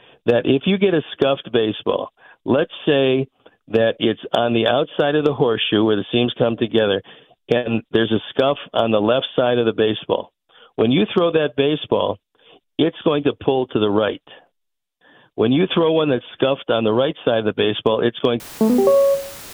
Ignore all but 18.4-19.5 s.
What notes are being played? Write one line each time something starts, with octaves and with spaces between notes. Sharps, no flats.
A3
B3
G4
C#5